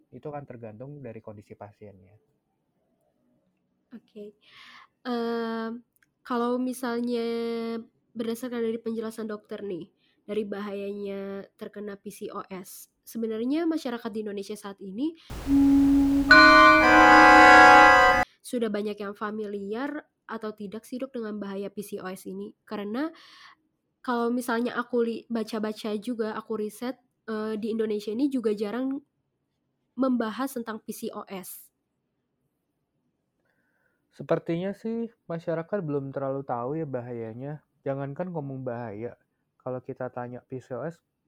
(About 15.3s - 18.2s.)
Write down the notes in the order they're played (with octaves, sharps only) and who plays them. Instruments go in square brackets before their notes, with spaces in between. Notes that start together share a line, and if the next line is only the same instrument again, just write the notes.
[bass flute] C#4
[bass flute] D#4 [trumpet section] D#5 C6 D6 [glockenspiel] F#6
[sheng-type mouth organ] B3 C5 B5 [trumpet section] C#4 D4 G#5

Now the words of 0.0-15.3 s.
Itu kan tergantung dari kondisi pasiennya. Oke. Okay. Uh, kalau misalnya berdasarkan dari penjelasan dokter nih, dari bahayanya terkena PCOS, sebenarnya masyarakat di Indonesia saat ini